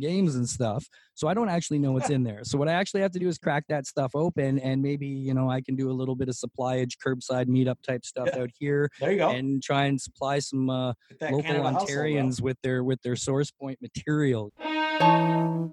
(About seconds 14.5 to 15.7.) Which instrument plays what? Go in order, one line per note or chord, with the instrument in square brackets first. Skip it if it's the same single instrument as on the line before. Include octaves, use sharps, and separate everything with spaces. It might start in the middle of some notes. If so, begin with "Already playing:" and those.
[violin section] D#4
[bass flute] E3 [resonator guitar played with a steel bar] C#5 A5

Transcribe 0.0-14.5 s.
games and stuff. So I don't actually know what's in there. So what I actually have to do is crack that stuff open, and maybe you know I can do a little bit of supplyage, curbside meetup type stuff Yeah. out here, There you go. and try and supply some uh, local Canada household, bro. Ontarians with their with their source point material.